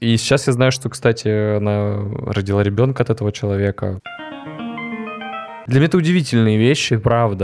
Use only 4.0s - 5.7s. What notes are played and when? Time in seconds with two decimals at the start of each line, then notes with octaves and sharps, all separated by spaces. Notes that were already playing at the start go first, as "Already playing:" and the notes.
4.06 F5
4.19 D#4
4.32 C#4
4.46 D#3
4.59 A#3
4.78 C6
4.92 A3
5.07 D#5
5.21 G5
5.33 E5
5.48 A#4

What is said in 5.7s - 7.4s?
Для меня это удивительные вещи, правда.